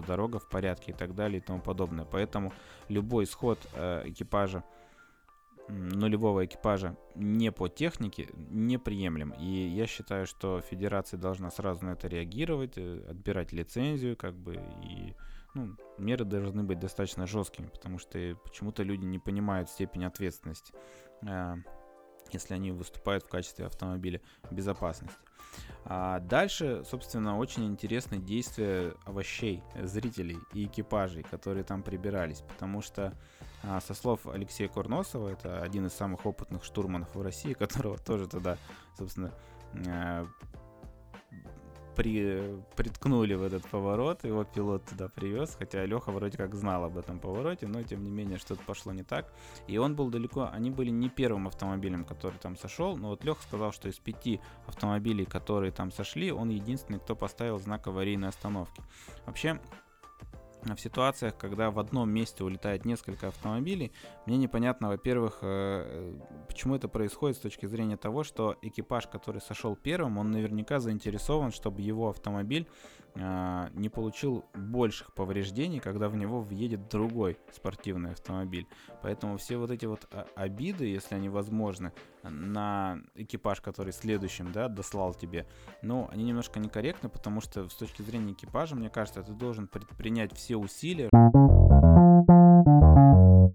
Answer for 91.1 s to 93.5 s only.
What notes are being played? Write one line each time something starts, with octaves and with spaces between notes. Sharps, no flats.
A#2
C#3
F1
C#2
E2
F3
F3
D3
D#2
C#3
F#2